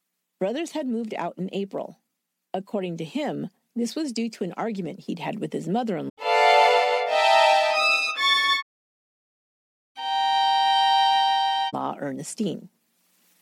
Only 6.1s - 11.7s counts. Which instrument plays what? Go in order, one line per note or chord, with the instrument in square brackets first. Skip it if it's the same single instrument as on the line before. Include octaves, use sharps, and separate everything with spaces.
[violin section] A4 B4 D5 F5 F#5
D#5 E5 G5 A5 A#5
D#6 E6
C#6 A6
[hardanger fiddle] G5 A#5